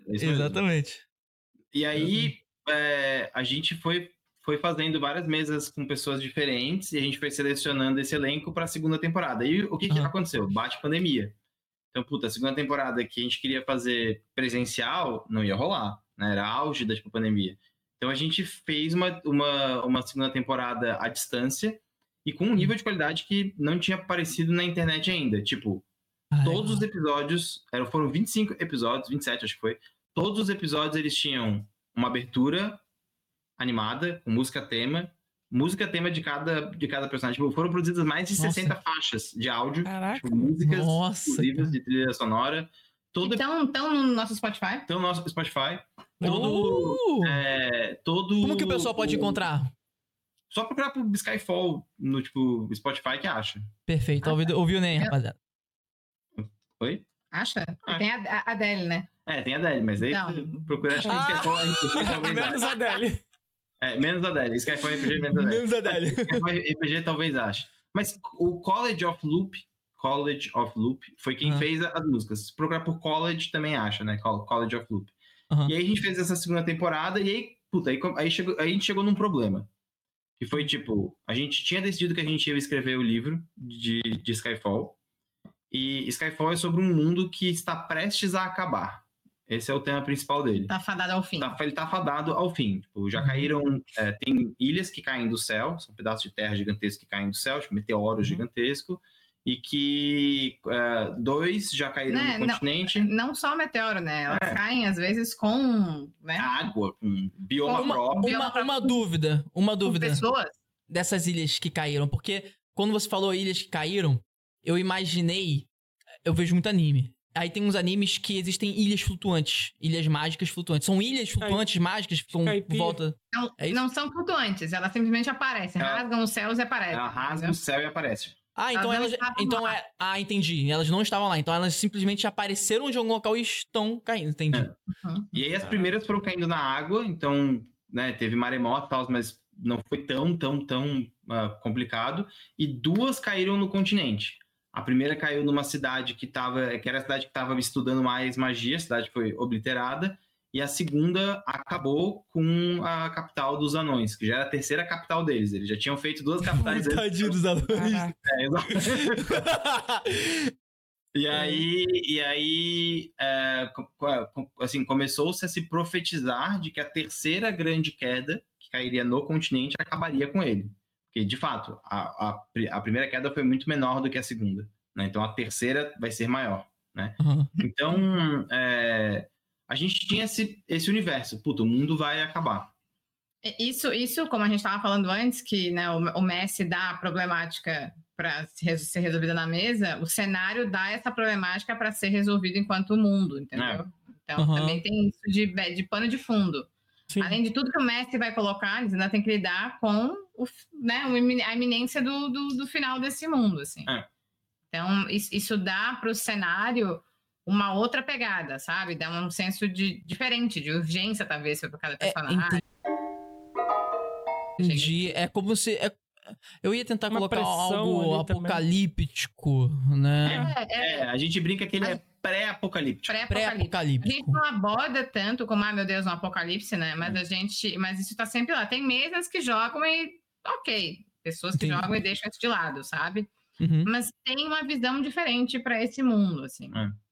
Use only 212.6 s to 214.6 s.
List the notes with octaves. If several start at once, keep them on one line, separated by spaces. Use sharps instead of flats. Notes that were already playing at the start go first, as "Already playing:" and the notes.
D#4 G4 D5 F5
F4 G4 A4 B4 F5
D#5 F#5 G#5 B5 C6 D#6
A#4 E5 C6
E5 G5 A#5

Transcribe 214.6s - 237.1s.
entendi. É como se. é- eu ia tentar Uma colocar algo ali também. apocalíptico, né? É, é, É, a gente brinca que ele é pré-apocalíptico. pré-apocalipse. A gente Pré-apocalíptico. não aborda tanto como, ah, meu Deus, um apocalipse, né? Mas a gente. Mas isso tá sempre lá. Tem mesas que jogam e. Ok. Pessoas que Entendi. jogam e deixam isso de lado, sabe? Uhum. Mas tem uma visão diferente para esse mundo, assim.